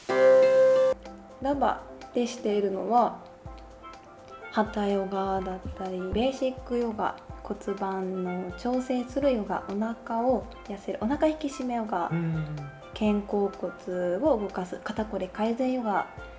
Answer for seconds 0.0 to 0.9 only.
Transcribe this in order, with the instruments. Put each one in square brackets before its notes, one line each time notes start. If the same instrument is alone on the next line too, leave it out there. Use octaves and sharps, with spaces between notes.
[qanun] C3 G3 C4 D5
C5
D5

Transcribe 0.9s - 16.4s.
ラバでしているのはハタヨガだったりベーシックヨガ骨盤の調整するヨガお腹を痩せるお腹引き締めヨガ肩甲骨を動かす肩こり改善ヨガ